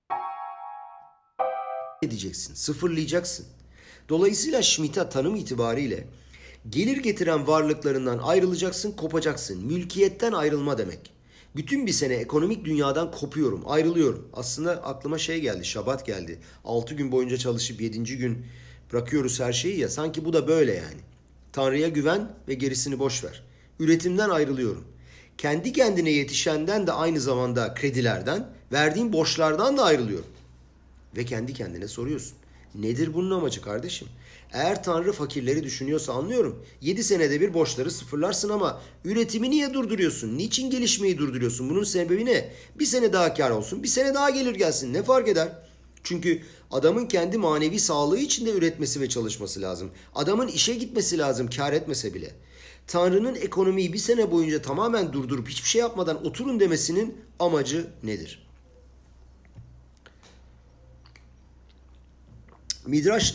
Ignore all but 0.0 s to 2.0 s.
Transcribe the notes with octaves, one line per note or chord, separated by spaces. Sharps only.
F5 G5 G#5 A#5 C#6 E6
C5 E5 F#5 G5 D6 D#6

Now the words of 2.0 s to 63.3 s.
edeceksin. Sıfırlayacaksın. Dolayısıyla Schmidt'a tanım itibariyle Gelir getiren varlıklarından ayrılacaksın, kopacaksın. Mülkiyetten ayrılma demek. Bütün bir sene ekonomik dünyadan kopuyorum, ayrılıyorum. Aslında aklıma şey geldi, şabat geldi. 6 gün boyunca çalışıp 7. gün bırakıyoruz her şeyi ya. Sanki bu da böyle yani. Tanrı'ya güven ve gerisini boş ver. Üretimden ayrılıyorum. Kendi kendine yetişenden de aynı zamanda kredilerden, verdiğim borçlardan da ayrılıyorum. Ve kendi kendine soruyorsun. Nedir bunun amacı kardeşim? Eğer Tanrı fakirleri düşünüyorsa anlıyorum. 7 senede bir borçları sıfırlarsın ama üretimi niye durduruyorsun? Niçin gelişmeyi durduruyorsun? Bunun sebebi ne? Bir sene daha kar olsun, bir sene daha gelir gelsin. Ne fark eder? Çünkü adamın kendi manevi sağlığı için de üretmesi ve çalışması lazım. Adamın işe gitmesi lazım kar etmese bile. Tanrı'nın ekonomiyi bir sene boyunca tamamen durdurup hiçbir şey yapmadan oturun demesinin amacı nedir? Midraş